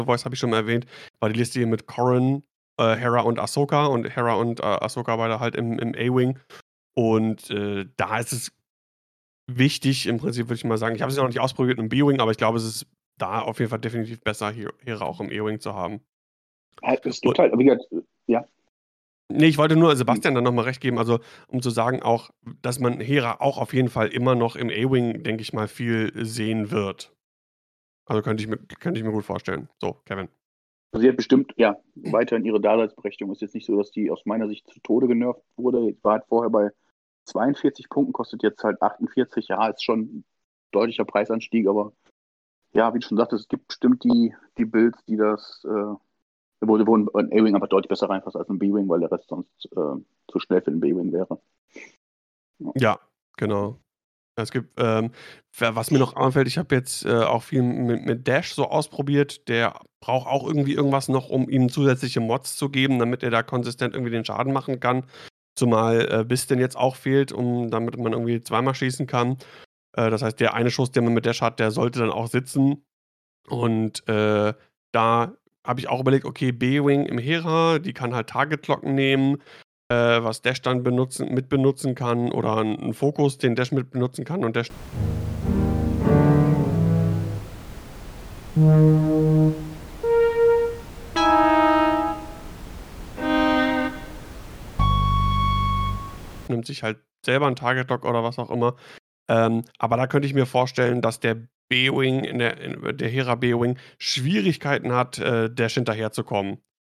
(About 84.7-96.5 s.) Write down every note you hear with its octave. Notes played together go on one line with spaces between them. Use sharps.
D#2 G#2
G#1 D#2 G3
E2 D3 D#3 F#3 A3
G#2 C#3 E3
D#3
A#4
D#4 E4 G#5 E6
C4 D#4
G1 C#6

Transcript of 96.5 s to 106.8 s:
nimmt sich halt selber einen Target-Lock oder was auch immer. Ähm, aber da könnte ich mir vorstellen, dass der B-Wing, in der, der Hera B-Wing, Schwierigkeiten hat, äh, Dash hinterherzukommen.